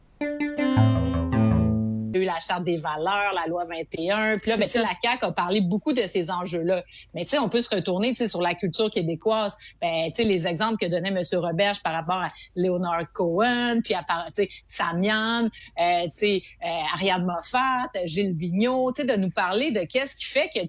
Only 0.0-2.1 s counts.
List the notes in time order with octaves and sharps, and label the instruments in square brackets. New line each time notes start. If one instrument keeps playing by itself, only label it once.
[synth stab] D4
D4
[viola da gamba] C4 [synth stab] D4
[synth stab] A2
E2
E2
[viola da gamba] A2 [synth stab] C3
[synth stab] E2